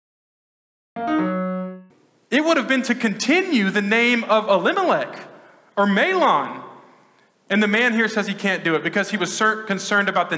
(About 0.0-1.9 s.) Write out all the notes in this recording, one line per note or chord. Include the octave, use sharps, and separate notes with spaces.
A#3
D#4
F#3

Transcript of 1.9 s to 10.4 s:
it would have been to continue the name of Elimelech or Mahlon. and the man here says he can't do it because he was concerned about the